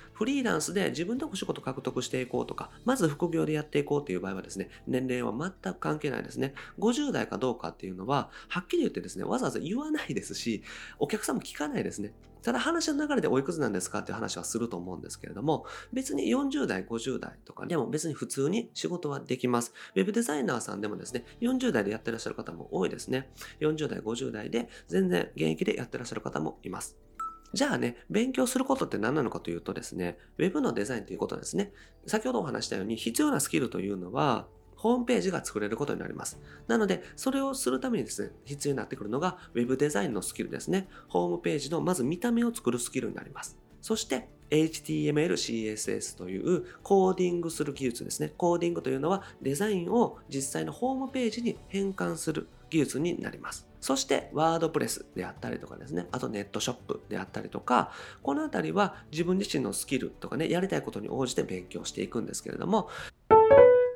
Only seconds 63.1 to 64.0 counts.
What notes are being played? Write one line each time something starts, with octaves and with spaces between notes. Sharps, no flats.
A4
C#5
B4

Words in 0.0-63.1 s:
フリーランスで自分でお仕事獲得していこうとか、まず副業でやっていこうっていう場合はですね、年齢は全く関係ないですね。50代かどうかっていうのは、はっきり言ってですね、わざわざ言わないですし、お客さんも聞かないですね。ただ話の流れでおいくつなんですかっていう話はすると思うんですけれども、別に40代、50代とかでも別に普通に仕事はできます。ウェブデザイナーさんでもですね、40代でやってらっしゃる方も多いですね。40代、50代で全然現役でやってらっしゃる方もいます。じゃあね、勉強することって何なのかというとですね、Web のデザインということですね。先ほどお話したように必要なスキルというのは、ホームページが作れることになります。なので、それをするためにですね、必要になってくるのが Web デザインのスキルですね。ホームページのまず見た目を作るスキルになります。そして、HTML、CSS というコーディングする技術ですね。コーディングというのはデザインを実際のホームページに変換する技術になります。そして、ワードプレスであったりとかですね、あとネットショップであったりとか、このあたりは自分自身のスキルとかね、やりたいことに応じて勉強していくんですけれども、